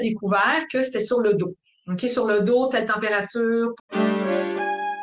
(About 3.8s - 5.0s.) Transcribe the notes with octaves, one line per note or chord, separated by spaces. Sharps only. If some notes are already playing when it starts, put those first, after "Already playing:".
G3 A3 D4 G4 D#5
D4 F4 G4 C#5
G#5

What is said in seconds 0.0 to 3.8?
a découvert que c'était sur le dos. OK, sur le dos, telle température,